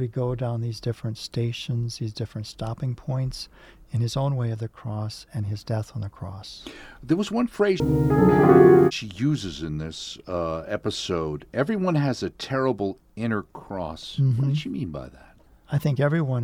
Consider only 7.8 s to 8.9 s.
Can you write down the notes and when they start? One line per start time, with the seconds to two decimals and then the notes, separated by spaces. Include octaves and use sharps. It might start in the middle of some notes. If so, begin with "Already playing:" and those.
Already playing: D2 C3 D#3 A#4
8.10 G#4
8.18 F#2 D3 F3 A4
8.29 G#4
8.39 G4
8.43 F4
8.49 F#4